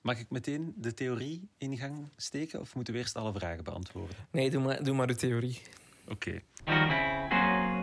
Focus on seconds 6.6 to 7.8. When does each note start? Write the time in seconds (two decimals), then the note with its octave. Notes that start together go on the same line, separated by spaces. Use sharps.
6.68 D#3 F3 G3 D4 F#4 A#4
6.89 C#3 C4 E4
7.31 F#3 A#3 C4 C#4 F#4 G#4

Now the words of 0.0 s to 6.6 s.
Mag ik meteen de theorie in gang steken of moeten we eerst alle vragen beantwoorden? Nee, doe maar, doe maar de theorie. Oké,